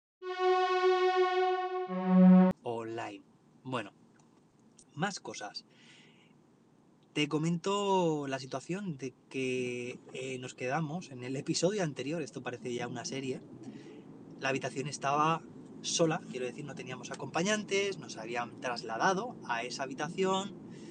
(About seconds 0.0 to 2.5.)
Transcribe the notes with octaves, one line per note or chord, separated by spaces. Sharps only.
F#4
F#3